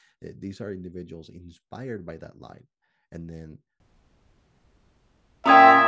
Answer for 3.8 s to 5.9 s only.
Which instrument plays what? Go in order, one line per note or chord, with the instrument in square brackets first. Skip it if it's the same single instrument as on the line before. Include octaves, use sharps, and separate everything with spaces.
[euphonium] A#2 [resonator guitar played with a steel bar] C#4 F4 G5 [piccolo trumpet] E5 [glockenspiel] A#5 D#6 G#6